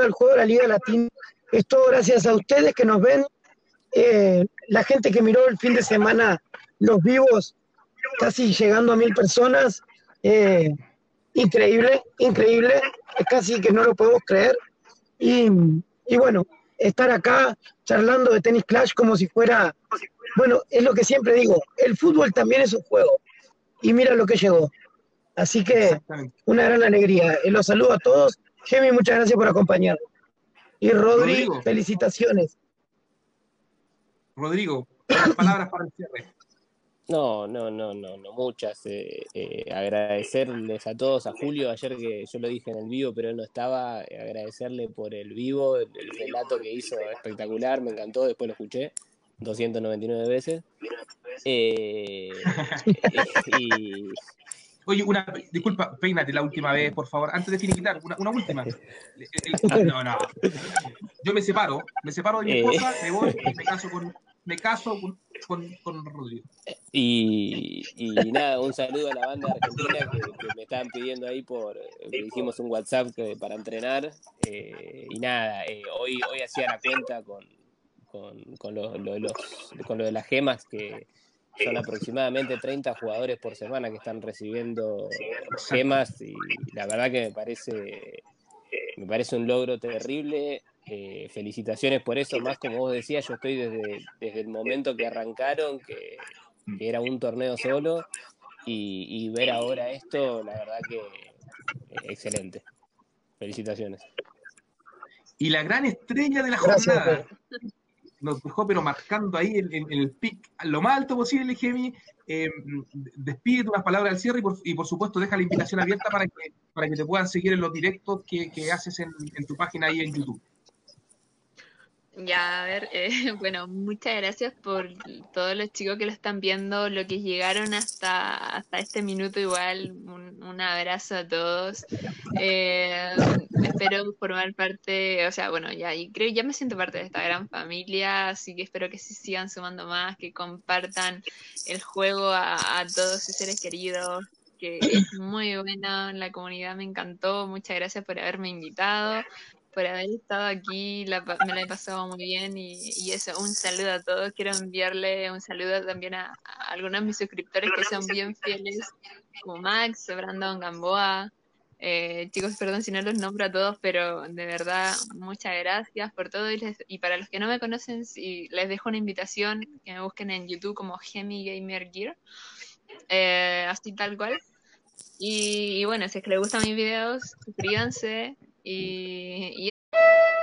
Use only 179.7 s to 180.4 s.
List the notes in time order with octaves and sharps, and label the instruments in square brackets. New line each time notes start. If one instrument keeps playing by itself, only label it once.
[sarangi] E5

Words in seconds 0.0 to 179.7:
del juego de la Liga Latina. Es todo gracias a ustedes que nos ven eh, la gente que miró el fin de semana los vivos, casi llegando a mil personas, eh, increíble, increíble, casi que no lo podemos creer. Y, bueno, estar acá charlando de tenis clash como si fuera, bueno, es lo que siempre digo, el fútbol también es un juego. Y mira lo que llegó. Así que una gran alegría. Eh, los saludo a todos. Gemi, muchas gracias por acompañar. Y Rodrigo, felicitaciones. Rodrigo, palabras para el cierre. No, no, no, no, no muchas. Eh, eh, agradecerles a todos, a Julio, ayer que yo lo dije en el vivo, pero él no estaba, eh, agradecerle por el vivo, el, relato que hizo espectacular, me encantó, después lo escuché 299 veces. y, Oye, una, disculpa, peínate la última vez, por favor, antes de finiquitar, una, una última. No, no. Yo me separo, me separo de mi esposa, me voy, me caso con, me caso con, Rodrigo. Y, nada, un saludo a la banda argentina que, me estaban pidiendo ahí por, hicimos un WhatsApp para entrenar. Eh, y nada, eh, hoy, hoy hacía la cuenta con, con, lo, los, con lo de las gemas que son aproximadamente 30 jugadores por semana que están recibiendo gemas y la verdad que me parece me parece un logro terrible. Eh, felicitaciones por eso, más como vos decías, yo estoy desde, desde el momento que arrancaron, que, era un torneo solo, y, ver ahora esto, la verdad que eh, excelente. Felicitaciones. Y la gran estrella de la jornada nos dejó, pero marcando ahí en, el pic lo más alto posible, Gemi. Eh, despide unas palabras al cierre y por, supuesto deja la invitación abierta para que, para que te puedan seguir en los directos que, haces en, en, tu página ahí en YouTube. Ya, a ver, eh, bueno, muchas gracias por todos los chicos que lo están viendo, lo que llegaron hasta, hasta este minuto igual, un, abrazo a todos. Eh, espero formar parte, o sea, bueno, ya, y creo ya me siento parte de esta gran familia, así que espero que se sigan sumando más, que compartan el juego a, a todos sus seres queridos, que es muy bueno, la comunidad me encantó, muchas gracias por haberme invitado por haber estado aquí, me la he pasado muy bien y, eso, un saludo a todos. Quiero enviarle un saludo también a, algunos de mis suscriptores que son bien fieles, como Max, Brandon Gamboa. Eh, chicos, perdón si no los nombro a todos, pero de verdad, muchas gracias por todo. Y, para los que no me conocen, si les dejo una invitación que me busquen en YouTube como Gemi Gamer Gear, eh, así tal cual. Y, y, bueno, si es que les gustan mis videos, suscríbanse, y,